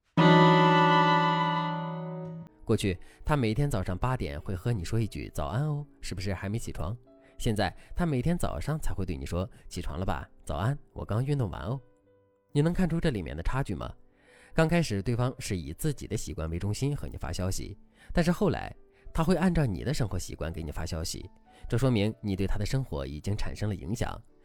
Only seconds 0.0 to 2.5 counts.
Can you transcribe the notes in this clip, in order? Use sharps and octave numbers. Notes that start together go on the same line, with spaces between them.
E3 F#3 D4 D#4 B5